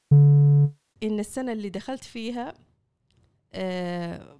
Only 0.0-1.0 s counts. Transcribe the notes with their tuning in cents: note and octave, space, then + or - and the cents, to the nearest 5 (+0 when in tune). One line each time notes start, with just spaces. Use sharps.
D3 -35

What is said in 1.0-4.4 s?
إن السنة اللي دخلت فيها آه،